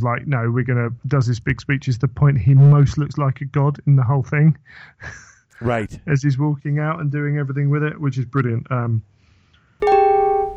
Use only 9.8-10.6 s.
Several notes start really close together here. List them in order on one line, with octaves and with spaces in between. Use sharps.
G#4 G5 G4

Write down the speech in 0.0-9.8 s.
like no we're gonna does this big speech is the point he most looks like a god in the whole thing Right. as he's walking out and doing everything with it, which is brilliant. Um,